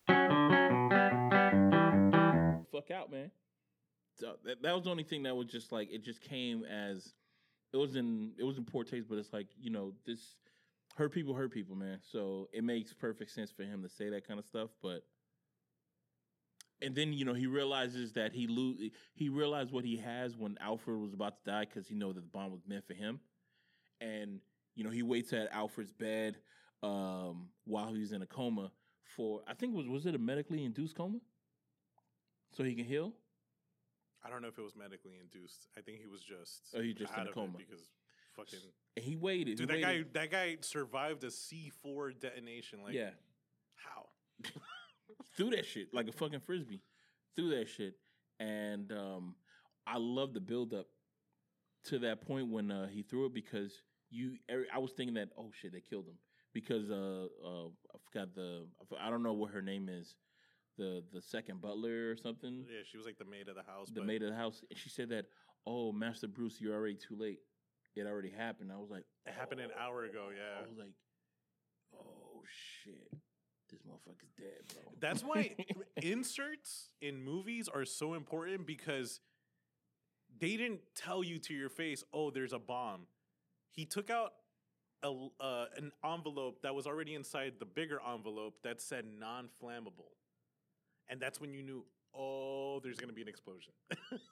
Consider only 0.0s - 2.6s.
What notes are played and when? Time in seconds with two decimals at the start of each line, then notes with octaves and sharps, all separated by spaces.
0.09 F#3 C#4
0.30 D3
0.50 F#3 C#4
0.70 B2
0.91 G3 B3
1.11 B2
1.31 G3 B3
1.52 G2
1.72 E3 G3
1.92 G2
2.13 E3 G3
2.33 E2